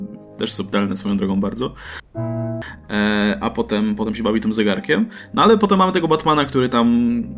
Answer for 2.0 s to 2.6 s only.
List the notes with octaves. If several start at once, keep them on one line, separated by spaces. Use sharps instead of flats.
A#2 E4